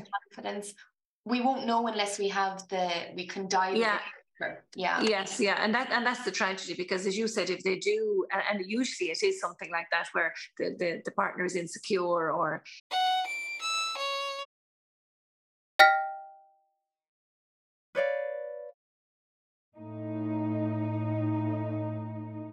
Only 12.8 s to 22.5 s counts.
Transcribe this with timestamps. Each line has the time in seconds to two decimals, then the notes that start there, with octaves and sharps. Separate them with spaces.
12.90 F#5
13.26 D7
13.61 E6
13.97 C#5
15.79 D#5 G5 F6 A#6 B6
17.95 B4 C#5 D5 F5
19.78 A2 D#4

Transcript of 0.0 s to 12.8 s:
own confidence we won't know unless we have the we can dive yeah. yeah. Yes yeah and that and that's the tragedy because as you said if they do and, usually it is something like that where the, the, the partner is insecure or